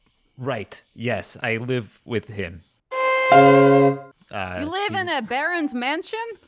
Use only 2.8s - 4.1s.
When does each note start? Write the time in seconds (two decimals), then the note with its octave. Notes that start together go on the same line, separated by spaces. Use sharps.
2.95 C5
3.32 C#3 F5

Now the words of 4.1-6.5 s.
Uh, you live in a baron's mansion?